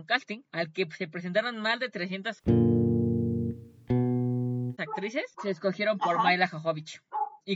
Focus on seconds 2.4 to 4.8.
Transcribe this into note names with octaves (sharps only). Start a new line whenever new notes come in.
F#2 A#2 D3
B2